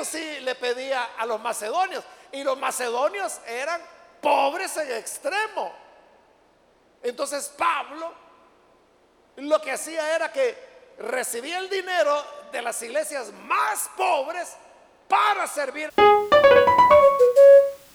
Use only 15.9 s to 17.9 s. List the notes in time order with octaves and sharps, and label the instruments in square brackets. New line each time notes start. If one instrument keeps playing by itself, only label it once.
[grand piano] G#4
D5
C#5
B4
C#5
B5
B5
[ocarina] D5 [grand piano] C#6
[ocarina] C#5
B4
C#5